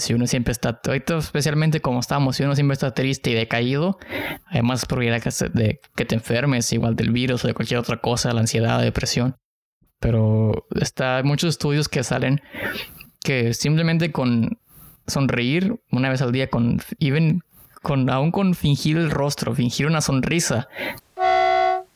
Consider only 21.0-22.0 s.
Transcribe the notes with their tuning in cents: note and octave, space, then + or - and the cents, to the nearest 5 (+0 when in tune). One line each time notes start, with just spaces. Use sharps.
F#4 +0 E5 +40